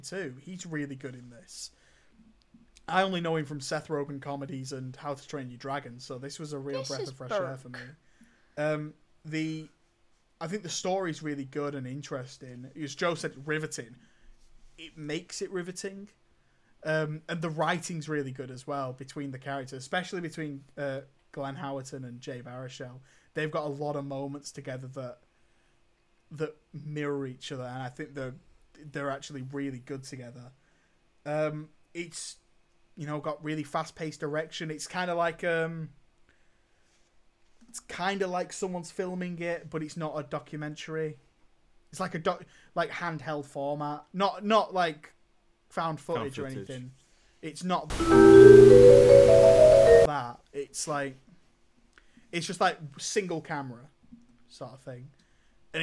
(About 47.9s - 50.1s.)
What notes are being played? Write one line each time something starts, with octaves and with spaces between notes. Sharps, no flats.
E4
E2 B2 A#3 G4
G4
G#4
B4
B4
C#5
C#5
E5
E5
D#5
C#5
A#4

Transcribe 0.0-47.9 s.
too. He's really good in this. I only know him from Seth Rogen comedies and How to Train Your Dragon, so this was a real This breath of fresh air for me. Um, the, I think the story's really good and interesting. As Joe said, riveting. It makes it riveting. Um, and the writing's really good as well between the characters, especially between uh, Glenn Howerton and Jay Baruchel. They've got a lot of moments together that that mirror each other, and I think they're they're actually really good together. Um, it's you know got really fast paced direction. It's kind of like um, it's kind of like someone's filming it, but it's not a documentary. It's like a doc, like handheld format, not not like found footage, or footage. anything. It's not